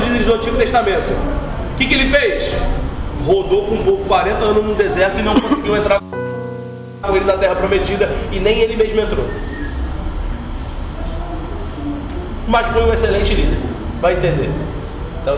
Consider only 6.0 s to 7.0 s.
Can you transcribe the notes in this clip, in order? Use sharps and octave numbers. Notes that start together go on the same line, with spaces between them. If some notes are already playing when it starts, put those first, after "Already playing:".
Already playing: F#2
B2 B4
A#3